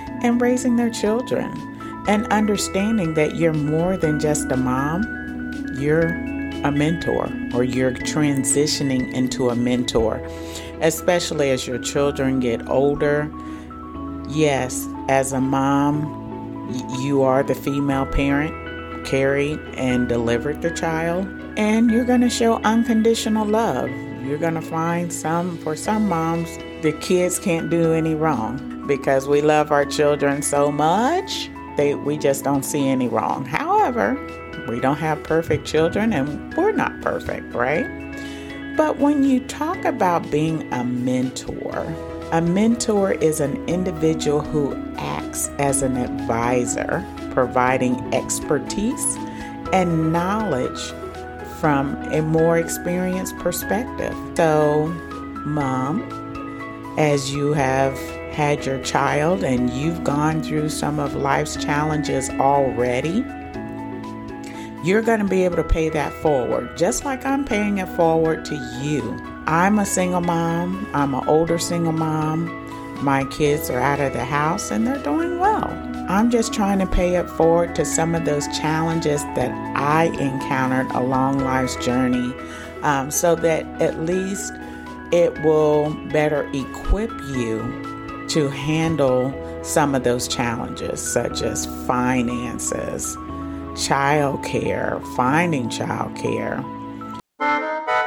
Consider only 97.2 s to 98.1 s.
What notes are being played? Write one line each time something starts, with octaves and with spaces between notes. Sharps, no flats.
C4 D4 A4 C6
D#4
A4 B4 D#5 F#5 B5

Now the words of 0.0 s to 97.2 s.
and raising their children and understanding that you're more than just a mom, you're a mentor or you're transitioning into a mentor, especially as your children get older. Yes, as a mom, you are the female parent, carried and delivered the child, and you're going to show unconditional love you're going to find some, for some moms, the kids can't do any wrong because we love our children so much, they, we just don't see any wrong. However, we don't have perfect children and we're not perfect, right? But when you talk about being a mentor, a mentor is an individual who acts as an advisor, providing expertise and knowledge from a more experienced perspective. So, mom, as you have had your child and you've gone through some of life's challenges already, you're going to be able to pay that forward, just like I'm paying it forward to you. I'm a single mom, I'm an older single mom. My kids are out of the house and they're doing well. I'm just trying to pay it forward to some of those challenges that I encountered along life's journey um, so that at least it will better equip you to handle some of those challenges, such as finances, childcare, finding childcare